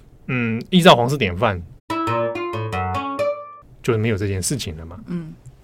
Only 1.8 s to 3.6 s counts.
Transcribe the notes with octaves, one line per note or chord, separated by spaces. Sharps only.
E4
A#2
F4
A2
F#2
C#4
D5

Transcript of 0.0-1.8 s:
嗯，依照皇室典范